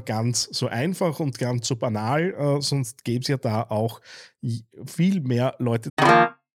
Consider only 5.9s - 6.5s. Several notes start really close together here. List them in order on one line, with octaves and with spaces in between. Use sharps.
D#3 D3 F3 A#3